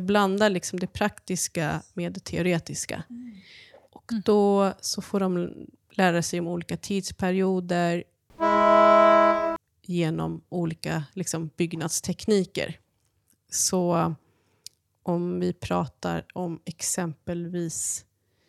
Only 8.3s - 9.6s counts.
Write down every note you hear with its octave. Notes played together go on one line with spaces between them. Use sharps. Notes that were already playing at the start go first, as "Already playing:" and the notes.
G#3 E4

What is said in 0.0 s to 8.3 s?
blandar liksom det praktiska med det teoretiska. Och då så får de lära sig om olika tidsperioder